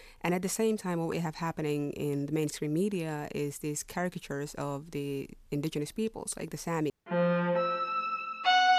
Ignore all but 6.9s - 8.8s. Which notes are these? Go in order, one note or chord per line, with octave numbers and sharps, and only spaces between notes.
F3
E6
F#5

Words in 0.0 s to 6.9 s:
And at the same time, what we have happening in the mainstream media is these caricatures of the indigenous peoples, like the Sami.